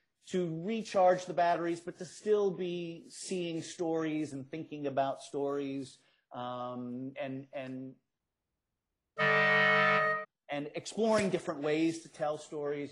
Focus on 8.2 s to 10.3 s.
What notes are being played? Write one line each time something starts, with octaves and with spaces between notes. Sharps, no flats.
D3 G3 A4 D#5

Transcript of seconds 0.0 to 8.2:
to recharge the batteries, but to still be seeing stories and thinking about stories, um, and and